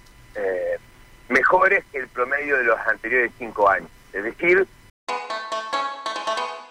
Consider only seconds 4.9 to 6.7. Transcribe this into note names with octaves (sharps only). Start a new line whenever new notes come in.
G#3 B3
A3
A3
A3 C#4
A3
G#3
A3
G#3 B3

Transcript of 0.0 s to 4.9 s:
eh, mejores que el promedio de los anteriores cinco años. Es decir,